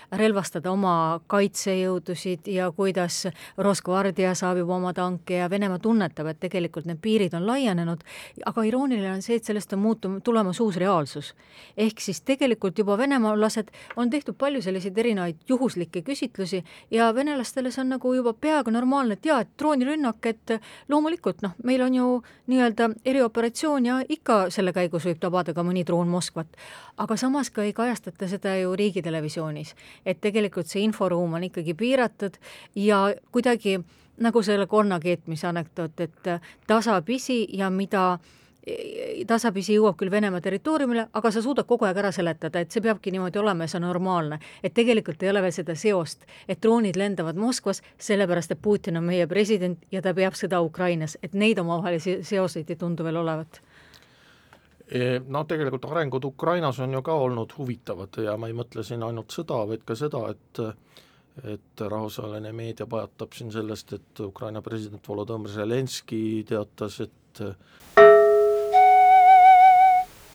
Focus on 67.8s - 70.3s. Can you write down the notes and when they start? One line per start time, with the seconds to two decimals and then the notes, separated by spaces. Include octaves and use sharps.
67.97 G#4 E5 E6
68.73 F#5